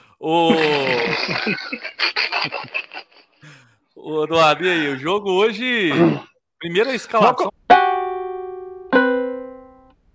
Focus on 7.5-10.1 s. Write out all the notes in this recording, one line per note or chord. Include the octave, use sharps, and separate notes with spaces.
F#4 G4 F#5 G#5
C4 B4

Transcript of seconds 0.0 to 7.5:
O... o Eduardo, e aí? O jogo hoje. Primeira escalação.